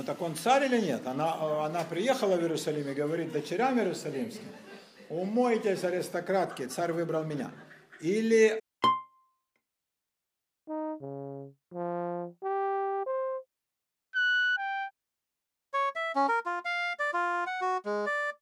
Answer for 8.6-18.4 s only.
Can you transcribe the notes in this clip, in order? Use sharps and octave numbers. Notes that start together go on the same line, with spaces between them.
C6
D#4
C#3
F3
G4
C5
F#6
G5
C#5
E5
C#4
A#4
F4
F5
D5
F4
F#5
F#4
G#3
D5